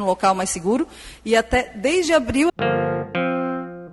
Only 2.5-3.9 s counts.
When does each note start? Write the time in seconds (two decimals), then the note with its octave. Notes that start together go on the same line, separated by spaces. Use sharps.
2.59 G1 F3 A#3
3.15 F3 C4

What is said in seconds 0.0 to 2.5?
um local mais seguro e até desde abril